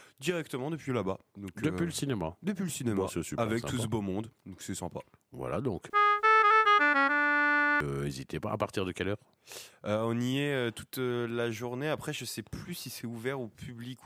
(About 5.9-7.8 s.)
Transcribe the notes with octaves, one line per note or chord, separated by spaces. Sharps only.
G#4
A4
G#4
A4
G#4
D4
C#4
D4